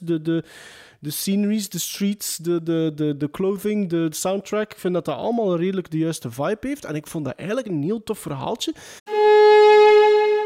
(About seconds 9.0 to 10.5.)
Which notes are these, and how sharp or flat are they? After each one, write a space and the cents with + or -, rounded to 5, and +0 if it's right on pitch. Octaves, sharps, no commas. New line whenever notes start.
G#4 +30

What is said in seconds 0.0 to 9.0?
De, de, de sceneries, de streets, de, de, de, de clothing, de soundtrack. Ik vind dat dat allemaal redelijk de juiste vibe heeft. En ik vond dat eigenlijk een heel tof verhaaltje.